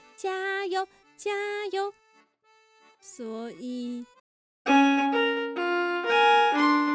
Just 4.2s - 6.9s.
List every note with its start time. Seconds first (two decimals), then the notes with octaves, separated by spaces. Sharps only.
4.66 C#4 G#5
5.12 A#4
5.56 F4
6.06 A#4 G#5
6.53 D4 C6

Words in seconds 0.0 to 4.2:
：“加油，加油！”所以